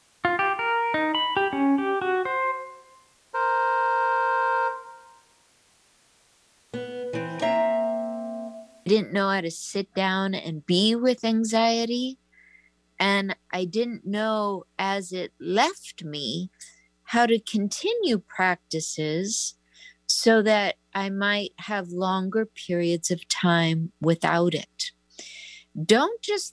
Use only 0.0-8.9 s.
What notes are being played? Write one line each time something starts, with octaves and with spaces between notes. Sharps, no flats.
F4
G4
A#4
D#4
B5
G4
C#4
G4
F#4
C5
A#4 C5
B3
E3 C4
A#3 C4 E5 A#5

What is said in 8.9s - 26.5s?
didn't know how to sit down and be with anxiety. And I didn't know as it left me how to continue practices so that I might have longer periods of time without it. Don't just